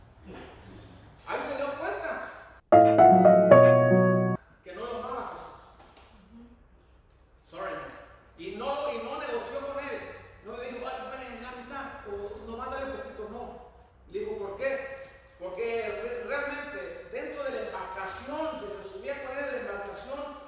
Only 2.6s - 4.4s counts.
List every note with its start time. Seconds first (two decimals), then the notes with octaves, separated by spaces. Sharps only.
2.72 A2 D#5 F5
2.98 E5 F#5
3.11 F#3
3.25 D#5 F5
3.51 B2 C#5 D#5
3.91 F#3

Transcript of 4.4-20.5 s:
que no lo amaba Jesús. Sorry. Y no, y no negoció con él. No le dijo, ay, ven, la mitad, o nomás dale un poquito, no. Le dijo, ¿por qué? Porque realmente dentro de la embarcación, si se subía con él en la embarcación,